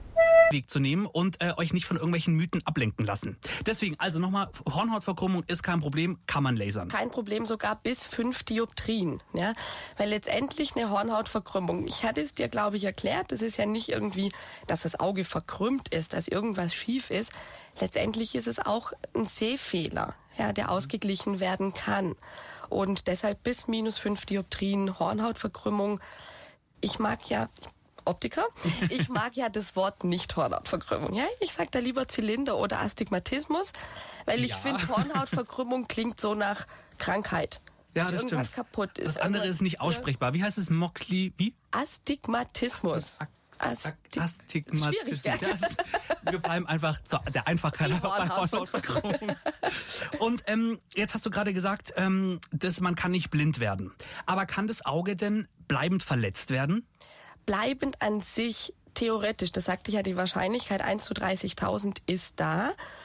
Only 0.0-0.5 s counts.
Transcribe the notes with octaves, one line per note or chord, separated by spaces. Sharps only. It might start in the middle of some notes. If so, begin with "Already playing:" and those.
E5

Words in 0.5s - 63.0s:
Weg zu nehmen und äh, euch nicht von irgendwelchen Mythen ablenken lassen. Deswegen, also nochmal, Hornhautverkrümmung ist kein Problem, kann man lasern. Kein Problem, sogar bis fünf Dioptrien. Ja? Weil letztendlich eine Hornhautverkrümmung, ich hatte es dir, glaube ich, erklärt, das ist ja nicht irgendwie, dass das Auge verkrümmt ist, dass irgendwas schief ist. Letztendlich ist es auch ein Sehfehler, ja, der ausgeglichen werden kann. Und deshalb bis minus fünf Dioptrien Hornhautverkrümmung. Ich mag ja, Optiker. Ich mag ja das Wort nicht Hornhautverkrümmung. Ja? Ich sag da lieber Zylinder oder Astigmatismus, weil ich ja. finde, Hornhautverkrümmung klingt so nach Krankheit. Ja, das irgendwas stimmt. kaputt ist. Das andere ist nicht aussprechbar. Wie heißt es? Mokli, wie? Astigmatismus. Astig Astigmatismus. Ja, wir bleiben einfach zu der Einfachkeit bei Hornhautverkrümmung. Und ähm, jetzt hast du gerade gesagt, ähm, dass man kann nicht blind werden. Aber kann das Auge denn bleibend verletzt werden? Bleibend an sich theoretisch, das sagte ich ja, die Wahrscheinlichkeit 1 zu 30.000 ist da,